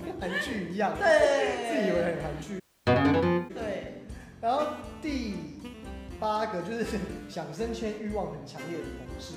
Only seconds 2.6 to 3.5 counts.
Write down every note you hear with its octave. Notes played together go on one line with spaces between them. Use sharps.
B2
C#3
D3
E3
F3